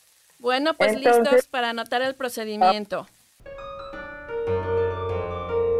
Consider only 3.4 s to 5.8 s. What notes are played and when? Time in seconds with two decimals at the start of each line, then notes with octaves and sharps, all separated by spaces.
3.46 C#5
3.58 D#6
3.79 E6
3.93 D4
4.28 A#4
4.47 F#2
4.63 D4
4.77 A4
4.90 D6
5.09 F2
5.30 D6
5.49 A#4